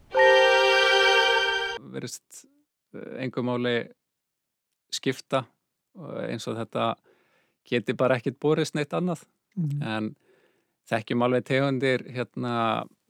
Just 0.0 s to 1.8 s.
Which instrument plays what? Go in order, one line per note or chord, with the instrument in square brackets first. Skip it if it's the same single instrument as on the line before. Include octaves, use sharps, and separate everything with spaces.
[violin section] G4 A#4 G6 [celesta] C5 A5 A#6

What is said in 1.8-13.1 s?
verist engum eh, máli skipta eins og þetta geti bara ekkit borist neitt annað mm -hmm. en þekkjum alveg tegundir hérna